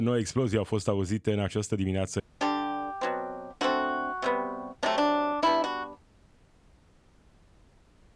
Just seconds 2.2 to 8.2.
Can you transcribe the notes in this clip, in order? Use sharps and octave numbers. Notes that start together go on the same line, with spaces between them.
D3 G3 D4 G4
B2 F#3 C4
D3 A3 C4 F#4
C3 E3 G3 B3
C3 F#3 A3 C4 D4
D4
D3 G3 B3 D4 E4
F#4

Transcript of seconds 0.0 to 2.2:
noi explozii au fost auzite în această dimineață